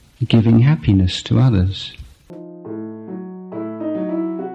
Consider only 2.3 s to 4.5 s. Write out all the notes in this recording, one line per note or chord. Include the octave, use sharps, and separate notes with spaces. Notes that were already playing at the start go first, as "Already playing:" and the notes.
Already playing: F3 D#4
A2
F#3
A2 E4
D#4
F#3
E4
C3 F#4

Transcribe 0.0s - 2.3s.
giving happiness to others.